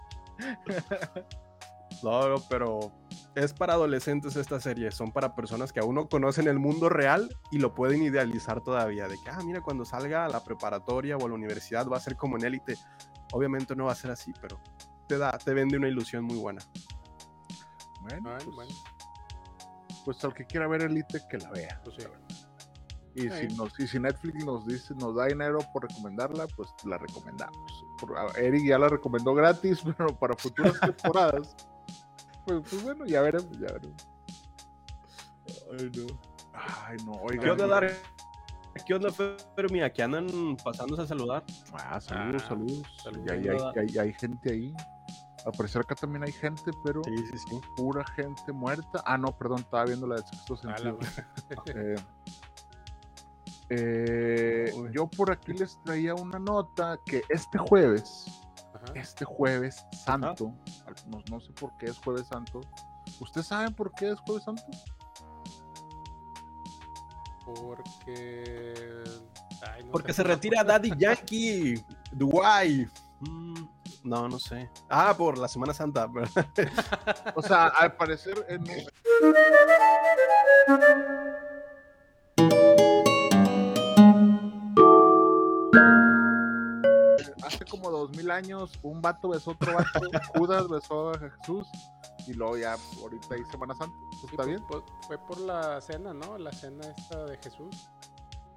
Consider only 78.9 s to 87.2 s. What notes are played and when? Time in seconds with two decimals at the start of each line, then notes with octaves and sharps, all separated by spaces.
79.06 A#4
79.22 D#4
79.34 D#5
79.52 D5
79.68 E5
79.80 A5
80.03 E5
80.17 C5
80.29 G#5
80.45 C#5
80.68 C#4
80.81 D5
82.38 E3
82.51 D5
82.78 G#4
83.06 C#5
83.31 G2
83.45 B3
83.76 D#5
83.97 G#3
84.77 E4 F#4 A4 D6
85.73 A#3 A#4 D#5 F6 G6 G#6
86.84 C#5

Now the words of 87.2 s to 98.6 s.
hace como dos mil años un vato besó a otro vato, Judas besó a Jesús y luego ya ahorita hay Semana Santa. ¿Eso Sí, ¿Está fue- bien? Fue, fue por la cena, ¿no? La cena esta de Jesús.